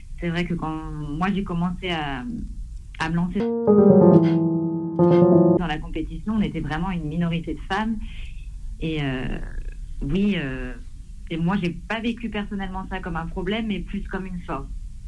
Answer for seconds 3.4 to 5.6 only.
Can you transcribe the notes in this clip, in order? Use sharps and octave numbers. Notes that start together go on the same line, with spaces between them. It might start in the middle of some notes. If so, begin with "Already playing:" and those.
Already playing: A#3
G#3
G3
F#3
F3
E3
F3
F3
F#3
E3